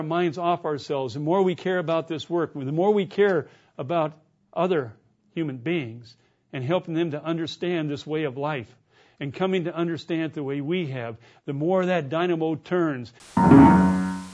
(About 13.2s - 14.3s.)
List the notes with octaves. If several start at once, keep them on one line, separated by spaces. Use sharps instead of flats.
F#2
E2
C#3
E2
F#2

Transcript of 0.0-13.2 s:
minds off ourselves, the more we care about this work, the more we care about other human beings and helping them to understand this way of life and coming to understand the way we have, the more that dynamo turns